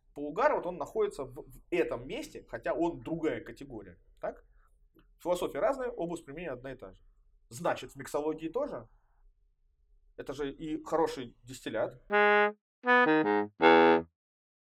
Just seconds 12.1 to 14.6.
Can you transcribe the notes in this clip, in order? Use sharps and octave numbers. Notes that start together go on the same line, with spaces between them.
G#3
B3
D#3
G#2
E2